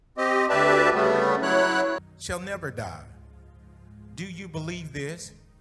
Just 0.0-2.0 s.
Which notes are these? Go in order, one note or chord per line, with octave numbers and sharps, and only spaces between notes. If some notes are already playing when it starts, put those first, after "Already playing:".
C4 G4 D#5
D2 G4 B4 D5 E5 A5
C#3 G3 A3 B3
F#3 E4 C#5 F#6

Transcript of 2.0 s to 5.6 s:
shall never die. Do you believe this?